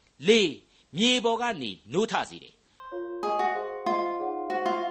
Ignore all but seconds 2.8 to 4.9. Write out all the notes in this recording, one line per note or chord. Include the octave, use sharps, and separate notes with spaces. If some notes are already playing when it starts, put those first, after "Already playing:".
Already playing: C5
F4 A#4 C#5 F5
G#4 A#4 D#5 G#5 C#6
F#4
G#4 C5 F5 C6
F4 C5 D#5 F#5
D#4 G#4 C#5 F#5
F#4 C5 F#5 C#6
F4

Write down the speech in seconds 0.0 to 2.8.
လေးမြေပေါ်ကနေနိုးထစေတယ်